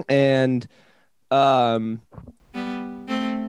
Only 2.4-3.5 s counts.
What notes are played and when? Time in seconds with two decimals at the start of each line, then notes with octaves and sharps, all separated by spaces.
2.54 G3 B3
3.08 A3 C4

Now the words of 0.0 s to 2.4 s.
And um